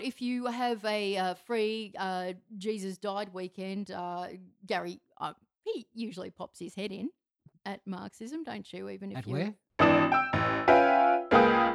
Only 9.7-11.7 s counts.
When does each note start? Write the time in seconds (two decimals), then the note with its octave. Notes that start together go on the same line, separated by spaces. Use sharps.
9.79 G#1 E3 D4 D#6 E7
10.12 G5 E6
10.33 A1
10.68 C#4 F4 B4 E5 G5 G#5
11.31 C#2 A#3 G#4 B4 G5 D#6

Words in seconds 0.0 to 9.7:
If you have a uh, free uh, Jesus died weekend, uh, Gary, uh, he usually pops his head in at Marxism, don't you? Even if At you where?